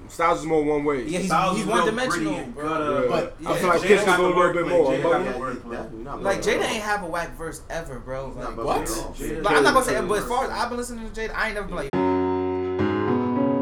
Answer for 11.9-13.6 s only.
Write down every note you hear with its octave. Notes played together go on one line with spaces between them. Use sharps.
F#2 F#3
G#2 G#3
B2 B3
C#3 C#4